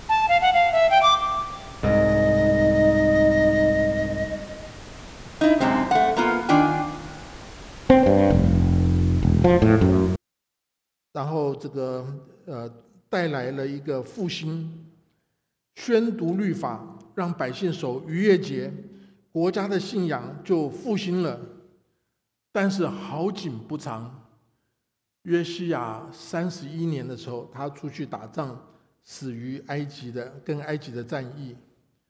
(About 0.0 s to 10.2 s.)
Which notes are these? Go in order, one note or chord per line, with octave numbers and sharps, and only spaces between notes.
A5
F5
F#5
F5
E5
G5
D6
C2 G#2 D#4 D#5
D#4 E4
F#2 C3 G#3 C4
A3 F#5
A#3 B3 F4
D#3 D4 F4 G5 G#5
C4
G2
F1
E1
F3
A2
F#2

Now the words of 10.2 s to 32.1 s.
然后这个呃带来了一个复兴，宣读律法，让百姓守逾越节，国家的信仰就复兴了。但是好景不长，约西亚三十一年的时候，他出去打仗，死于埃及的跟埃及的战役。